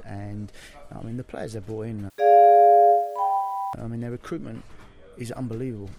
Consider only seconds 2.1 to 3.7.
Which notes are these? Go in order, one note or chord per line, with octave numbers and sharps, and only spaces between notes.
G#4 D5 F5
G5 B5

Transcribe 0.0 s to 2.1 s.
and I mean the players they've brought in.